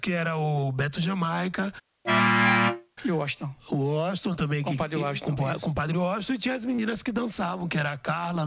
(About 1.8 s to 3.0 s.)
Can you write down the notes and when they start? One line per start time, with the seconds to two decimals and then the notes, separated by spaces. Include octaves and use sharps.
2.07 A#2 G3 A#3 E5
2.45 G5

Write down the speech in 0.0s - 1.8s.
que era o Beto Jamaica.